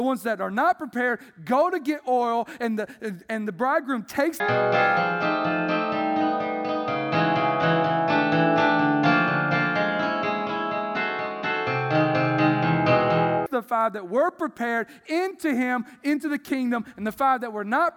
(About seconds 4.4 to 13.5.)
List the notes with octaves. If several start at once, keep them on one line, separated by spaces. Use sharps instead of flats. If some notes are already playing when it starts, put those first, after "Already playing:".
Already playing: G3 F4 G#4
B2
G3 C4 F4 G#4
F3
A3 C4 D#4 G4
F3
A3 C4 D#4 G4
G3
B3 D#4
G3
B3 D#4
C#3
E3 G#3 C#4 F#4
C#3
E3 G#3 C#4 F#4
E3
A3 D4 G4
E3
A3 D4 G4
D3
F3 A#3 C#4 F4
D3
F3 A#3 C#4 F4
G#3
C#4 E4
G#3
C#4 E4
G#3
C#4 F#4 A4 C5
G#3
C#4 F#4 A4 C5
C3
D#3 G#3
C3
D#3 G#3
E2
B2 G#3 C4
E2